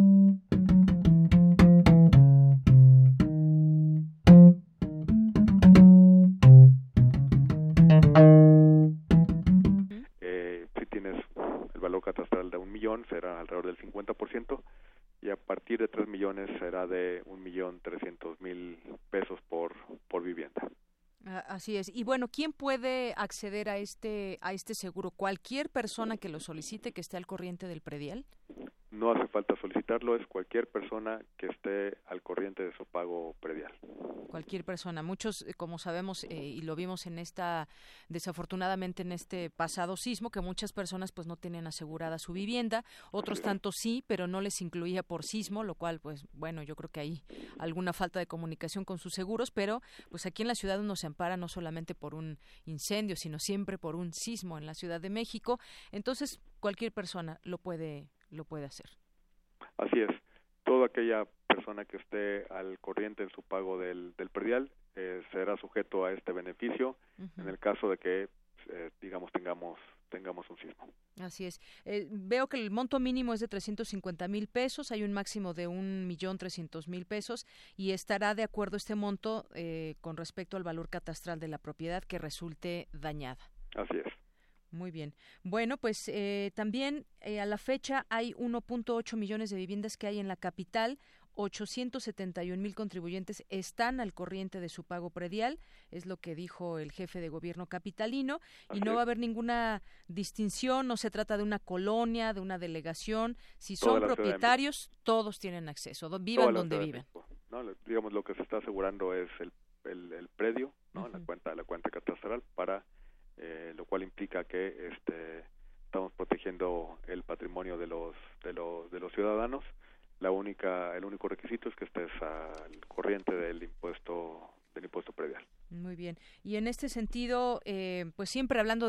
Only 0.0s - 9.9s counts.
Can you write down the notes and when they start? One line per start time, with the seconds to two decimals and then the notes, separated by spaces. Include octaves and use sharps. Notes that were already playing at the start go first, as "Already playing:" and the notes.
Already playing: G3
0.52 F#3
0.69 F#3
0.88 F3
1.05 E3
1.31 F3
1.59 F3
1.86 E3
2.13 C#3
2.67 C3
3.20 D#3
4.27 F3
4.82 D#3
5.08 A3
5.36 G#3
5.48 G3
5.62 F#3
5.75 F#3
6.43 C3
6.97 B2
7.14 C#3
7.32 C#3
7.50 D#3
7.77 E3
7.90 D#3
8.03 D3
8.15 D#3
9.11 E3
9.29 E3
9.46 F#3
9.65 G3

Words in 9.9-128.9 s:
Eh, si tienes el valor catastral de un millón, será alrededor del 50%. Y a partir de 3 millones será de un millón trescientos mil pesos por, por vivienda. Ah, Así es. Y bueno, ¿quién puede acceder a este a este seguro? ¿Cualquier persona que lo solicite que esté al corriente del predial? No hace falta solicitarlo, es cualquier persona que esté al corriente de su pago predial. Cualquier persona. Muchos, eh, como sabemos, eh, y lo vimos en esta, desafortunadamente en este pasado sismo, que muchas personas pues no tienen asegurada su vivienda, otros tanto sí, pero no les incluía por sismo, lo cual pues bueno, yo creo que hay alguna falta de comunicación con sus seguros, pero pues aquí en la ciudad uno se ampara no solamente por un incendio, sino siempre por un sismo en la Ciudad de México. Entonces, cualquier persona lo puede lo puede hacer. Así es, toda aquella persona que esté al corriente en su pago del, del predial eh, será sujeto a este beneficio en el caso de que, eh, digamos, tengamos tengamos un sismo. Así es. Eh, veo que el monto mínimo es de 350 mil pesos, hay un máximo de un millón trescientos mil pesos y estará de acuerdo este monto eh, con respecto al valor catastral de la propiedad que resulte dañada. Así es. Muy bien. Bueno, pues eh, también eh, a la fecha hay 1.8 millones de viviendas que hay en la capital. 871 mil contribuyentes están al corriente de su pago predial, es lo que dijo el jefe de gobierno capitalino, y no va a haber ninguna distinción, no se trata de una colonia, de una delegación, si son propietarios, todos tienen acceso, vivan donde vivan. ¿no? Digamos, lo que se está asegurando es el, el, el predio, ¿no? la cuenta la cuenta catastral, para eh, lo cual implica que este estamos protegiendo el patrimonio de los de los de los ciudadanos. La única el único requisito es que estés al corriente del impuesto del impuesto predial. Muy bien. Y en este sentido, eh, pues siempre hablando